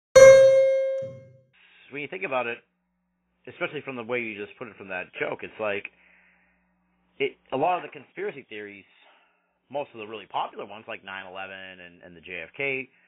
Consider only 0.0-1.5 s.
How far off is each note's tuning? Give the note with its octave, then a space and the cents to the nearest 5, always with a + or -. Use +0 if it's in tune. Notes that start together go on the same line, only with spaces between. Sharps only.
C5 +35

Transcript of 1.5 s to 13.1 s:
when you think about it, especially from the way you just put it from that joke, it's like it. A lot of the conspiracy theories, most of the really popular ones, like 9/11 and, and the JFK